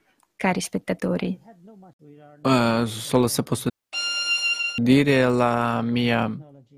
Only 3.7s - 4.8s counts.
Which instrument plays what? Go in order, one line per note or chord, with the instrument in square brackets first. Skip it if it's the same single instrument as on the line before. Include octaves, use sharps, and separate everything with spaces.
[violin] F6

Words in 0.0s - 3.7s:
Cari spettatori. Uh, solo se posso